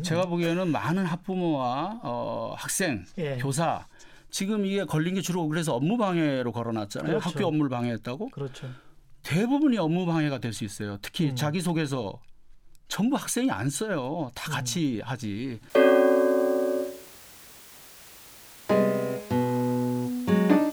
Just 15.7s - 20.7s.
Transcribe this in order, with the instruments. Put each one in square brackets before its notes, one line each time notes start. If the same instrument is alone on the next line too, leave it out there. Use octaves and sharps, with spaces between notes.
[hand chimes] C4 C#4 F#4 A4 C#5 D5
[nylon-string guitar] C3 G3 B3 [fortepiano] G#3
[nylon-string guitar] B2
F#3 G#3
[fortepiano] D4 D#4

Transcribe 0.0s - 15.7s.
제가 보기에는 많은 학부모와 어, 학생, 예. 교사 지금 이게 걸린 게 주로 그래서 업무 방해로 걸어놨잖아요. 그렇죠. 학교 업무를 방해했다고 그렇죠. 대부분이 업무 방해가 될 수 있어요. 특히 음. 자기소개서 전부 학생이 안 써요. 음. 다 같이 하지.